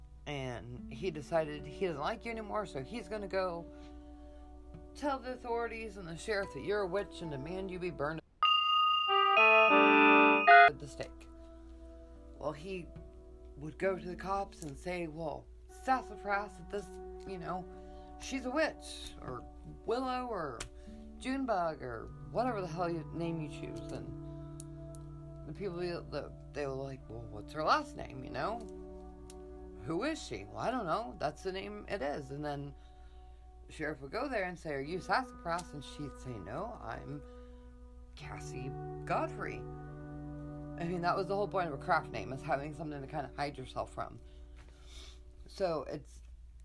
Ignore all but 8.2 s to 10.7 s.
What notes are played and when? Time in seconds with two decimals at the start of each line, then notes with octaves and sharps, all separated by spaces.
8.43 D#6 F7
9.09 G4
9.37 A3 E5 D#7
9.70 G3 A3 D4
10.47 G#4 F5 F#6 A#6